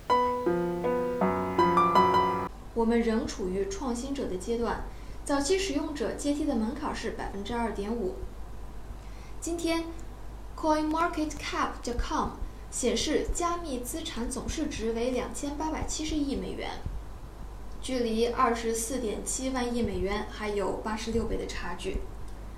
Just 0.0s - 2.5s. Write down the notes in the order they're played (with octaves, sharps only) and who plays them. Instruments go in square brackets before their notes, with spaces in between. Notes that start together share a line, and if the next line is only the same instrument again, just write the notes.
[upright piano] B3 [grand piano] B5
[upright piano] F3
B3
F#2
[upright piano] F3 [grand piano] B5
[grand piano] D6
[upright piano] F#2 [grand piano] B5
[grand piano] B5